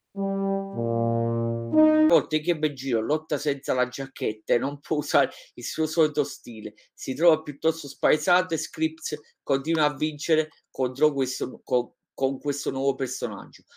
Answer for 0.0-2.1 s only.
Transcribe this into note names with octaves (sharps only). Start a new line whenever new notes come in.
G3
A#2
D#4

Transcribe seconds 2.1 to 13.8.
volta Ike in giro lotta senza la giacchetta e non può usare il suo solito stile. Si trova piuttosto spaesato e Scripps continua a vincere contro questo, con, con questo nuovo personaggio.